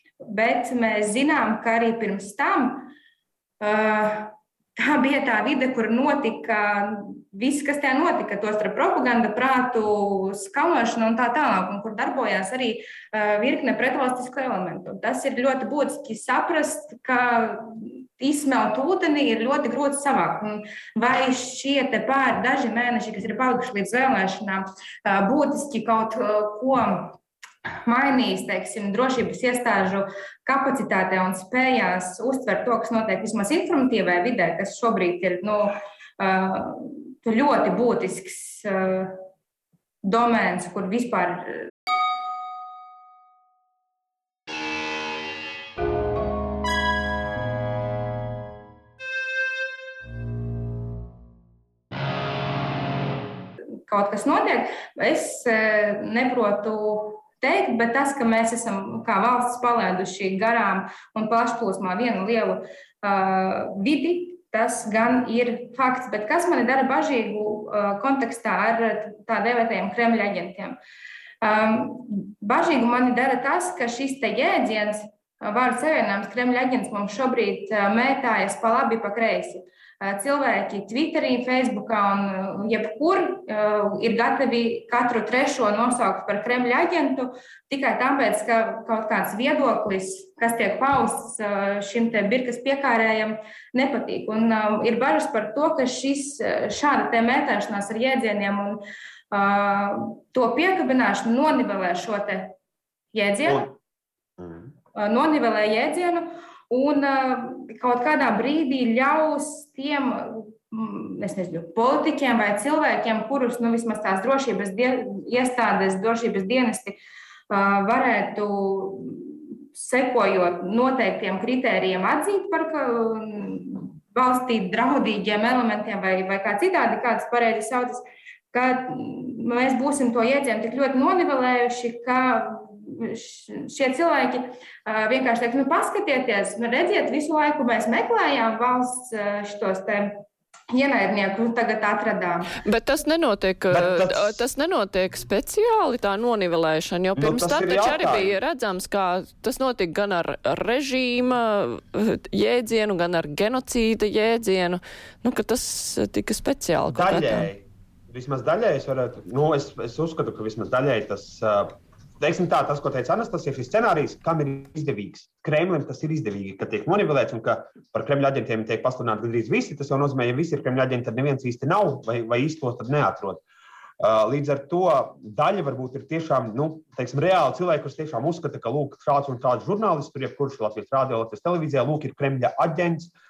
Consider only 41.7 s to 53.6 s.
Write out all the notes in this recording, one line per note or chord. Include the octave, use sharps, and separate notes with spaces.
F#5 D#6
D#2 C#5 A5
D1 A#1 G#2 D3 F4 G#4 F5
D2 C3 G#3 E5 C#6
B5 G#6
D#1 A#2 B3
C5
A#1
B1 C#3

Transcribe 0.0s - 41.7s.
Bet mēs zinām, ka arī pirms tam tā bija tā vide, kur notika viss, kas tajā notika, tos ar propaganda, prātu, skamošanu un tā tālāk, un kur darbojās arī virkne pretvalstisku elementu. Tas ir ļoti būtiski saprast, ka izsmelt ūdeni ir ļoti grūti savākt. Un vai šie pāri daži mēneši, kas ir palikuši līdz vēlēšanām, būtiski kaut ko mainījis teiksim, drošības iestāžu kapacitātē un spējās uztvert to, kas notiek vismaz informatīvajā vidē, kas šobrīd ir nu, ļoti būtisks domēns, kur vispār